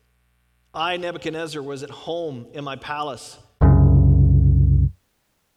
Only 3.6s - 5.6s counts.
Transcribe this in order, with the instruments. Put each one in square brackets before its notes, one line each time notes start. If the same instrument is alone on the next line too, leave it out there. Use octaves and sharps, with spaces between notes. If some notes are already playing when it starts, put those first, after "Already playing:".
[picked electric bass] C2 F#2 C#3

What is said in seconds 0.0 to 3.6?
I, Nebuchadnezzar, was at home in my palace,